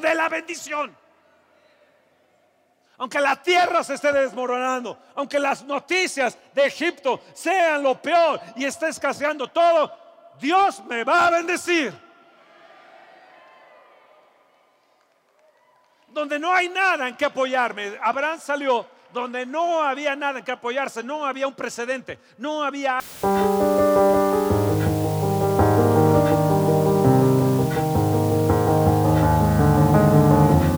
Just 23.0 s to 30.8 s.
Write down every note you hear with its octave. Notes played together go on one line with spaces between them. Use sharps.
G3
G#4
D4
D4
G3
D4
G#4
G#2
D#3
G#2
D#3
G3
G3
G#2
A#3
D#3
D4
D#3
G3
D#3
G3
C3
G3
G3
D#3
D#3
G#2
A#3
D#3
G#2
D#3
G#2
D#2
D#2
G#3
D3
D#2
G#3
D3
D#2
F2